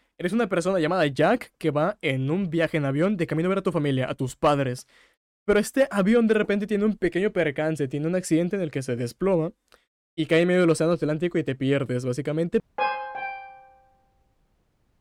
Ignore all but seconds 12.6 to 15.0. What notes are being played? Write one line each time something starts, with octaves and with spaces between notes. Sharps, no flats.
C5 G#5
G5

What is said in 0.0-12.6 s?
Eres una persona llamada Jack que va en un viaje en avión de camino a ver a tu familia, a tus padres. Pero este avión de repente tiene un pequeño percance, tiene un accidente en el que se desploma y cae en medio del océano Atlántico y te pierdes, básicamente.